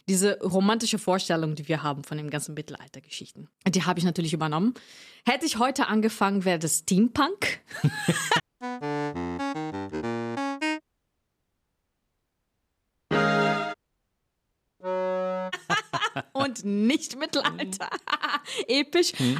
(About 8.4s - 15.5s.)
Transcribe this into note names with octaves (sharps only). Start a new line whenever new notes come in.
B3
D3
F2
C#4
D#3
G2
D#2
A#2
C#4
D#4
D#3 G#3 C#4 D#4 G#4 F5
F#3